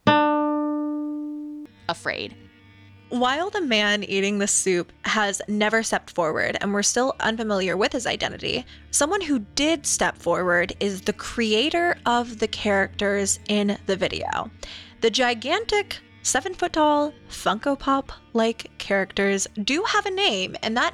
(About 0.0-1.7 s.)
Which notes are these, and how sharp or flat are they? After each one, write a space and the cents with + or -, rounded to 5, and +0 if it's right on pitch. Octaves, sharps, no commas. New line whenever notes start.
D4 +25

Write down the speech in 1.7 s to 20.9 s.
afraid. While the man eating the soup has never stepped forward and we're still unfamiliar with his identity, someone who did step forward is the creator of the characters in the video. The gigantic, seven foot tall, Funko Pop like characters do have a name, and that